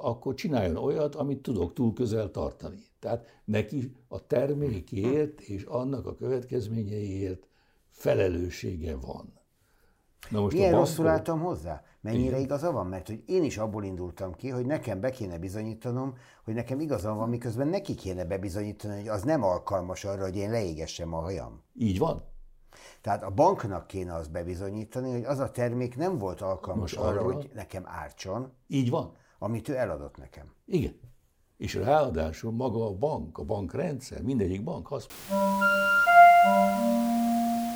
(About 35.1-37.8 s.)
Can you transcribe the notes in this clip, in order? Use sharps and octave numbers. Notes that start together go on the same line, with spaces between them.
G3
F6
F5
G3
A#3